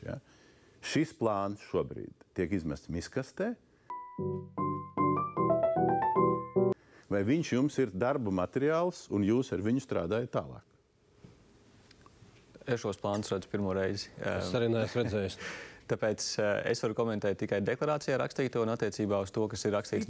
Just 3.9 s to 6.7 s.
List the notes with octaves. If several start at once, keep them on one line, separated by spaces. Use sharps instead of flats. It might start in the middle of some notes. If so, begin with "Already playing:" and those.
Already playing: B5
G2 D3 F#3
G2 D3 F#3 C6
G2 D3 F#3 C6
D6
E2 B2 G3 C6
E5
E5
E2 B2 G3 F#5
G5
A5
E2 B2 G3 C6
B2 G3